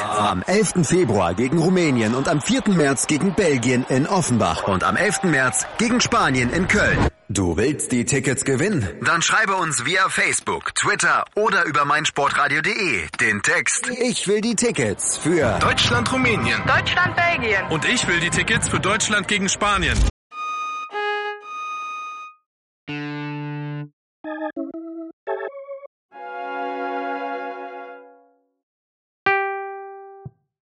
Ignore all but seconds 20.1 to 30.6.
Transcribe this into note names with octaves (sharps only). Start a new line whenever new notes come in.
D#6
G#4
D#6
D3
D#4 D#5 G#5 A5
C#4 E4
E4
G4 A4 C#5 E5 G#5 A5
C#5
C#4 F#4 B4 F5 G#5
G4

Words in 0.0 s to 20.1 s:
Am 11. Februar gegen Rumänien und am 4. März gegen Belgien in Offenbach und am 11. März gegen Spanien in Köln. Du willst die Tickets gewinnen? Dann schreibe uns via Facebook, Twitter oder über meinsportradio.de den Text Ich will die Tickets für Deutschland Rumänien. Deutschland Belgien. Und ich will die Tickets für Deutschland gegen Spanien.